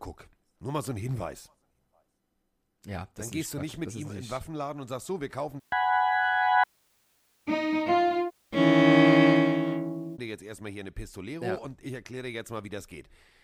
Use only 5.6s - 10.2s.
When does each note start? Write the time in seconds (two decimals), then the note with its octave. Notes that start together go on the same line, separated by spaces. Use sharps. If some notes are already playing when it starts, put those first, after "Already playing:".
5.72 F#5 G#5 B5
7.48 D#4
7.87 F4
8.54 D#3 E3 C#4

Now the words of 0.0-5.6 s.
Cook, nur mal so ein Hinweis. Ja, dann gehst du nicht mit ihm in den Waffenladen und sagst so, wir kaufen